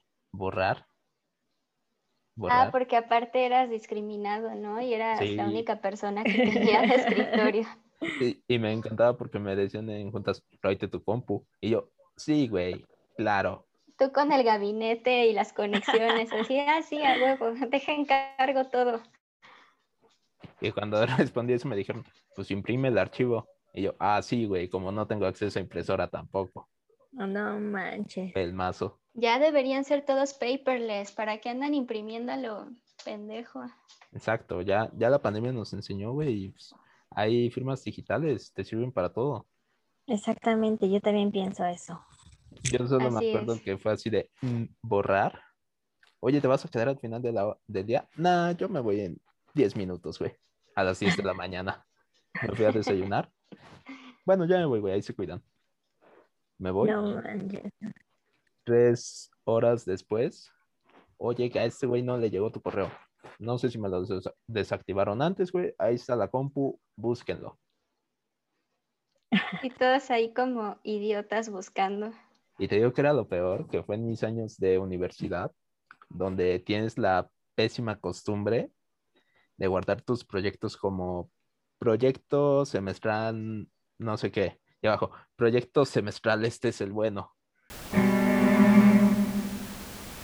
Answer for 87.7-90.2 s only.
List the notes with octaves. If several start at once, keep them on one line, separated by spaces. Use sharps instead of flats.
B2 G3 G#3